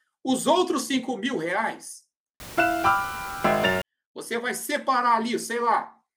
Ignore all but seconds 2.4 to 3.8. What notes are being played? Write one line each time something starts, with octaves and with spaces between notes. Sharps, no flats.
E4 F5 F#6 E7
G5 B5 D6 E6 F6
G#1 G#3 E5 G5
F#2 A6 F7